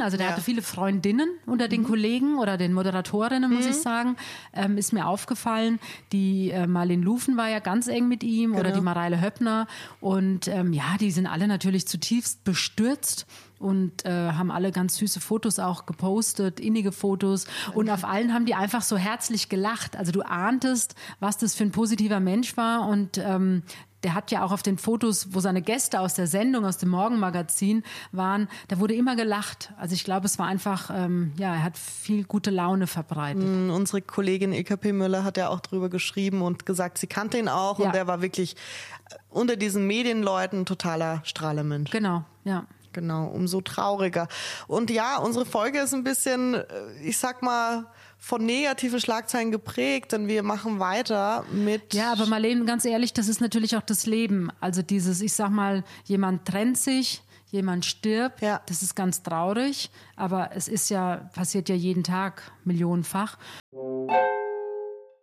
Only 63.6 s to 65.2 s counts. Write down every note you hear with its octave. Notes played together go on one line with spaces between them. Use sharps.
C3
G#4 C5 F#5 A5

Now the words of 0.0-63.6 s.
Also der ja. hatte viele Freundinnen unter den mhm. Kollegen oder den Moderatorinnen, muss mhm. ich sagen. Ähm, ist mir aufgefallen. Die äh, Marlene Lufen war ja ganz eng mit ihm genau. oder die Mareile Höppner. Und ähm, ja, die sind alle natürlich zutiefst bestürzt gestürzt und äh, haben alle ganz süße Fotos auch gepostet, innige Fotos. Und auf allen haben die einfach so herzlich gelacht. Also du ahntest, was das für ein positiver Mensch war. Und ähm, der hat ja auch auf den Fotos, wo seine Gäste aus der Sendung, aus dem Morgenmagazin waren, da wurde immer gelacht. Also ich glaube, es war einfach, ähm, ja, er hat viel gute Laune verbreitet. Mm, unsere Kollegin EKP Müller hat ja auch drüber geschrieben und gesagt, sie kannte ihn auch ja. und er war wirklich unter diesen Medienleuten totaler Strahlemensch. Genau, ja. Genau, umso trauriger. Und ja, unsere Folge ist ein bisschen, äh, ich sag mal, von negativen Schlagzeilen geprägt, denn wir machen weiter mit. Ja, aber Marlene, ganz ehrlich, das ist natürlich auch das Leben. Also dieses, ich sag mal, jemand trennt sich, jemand stirbt, ja. das ist ganz traurig, aber es ist ja, passiert ja jeden Tag millionenfach